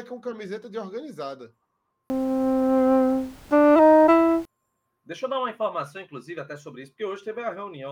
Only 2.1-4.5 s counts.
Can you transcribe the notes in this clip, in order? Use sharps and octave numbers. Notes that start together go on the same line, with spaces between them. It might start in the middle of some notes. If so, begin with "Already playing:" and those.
Already playing: C4
D4
E4
D#4
E4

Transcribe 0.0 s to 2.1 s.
é com camiseta de organizada.